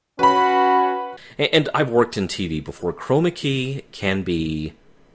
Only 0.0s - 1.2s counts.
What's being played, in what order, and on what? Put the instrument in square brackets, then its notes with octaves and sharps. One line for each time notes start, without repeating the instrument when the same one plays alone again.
[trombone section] C#4 F#4 [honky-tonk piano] B4 B5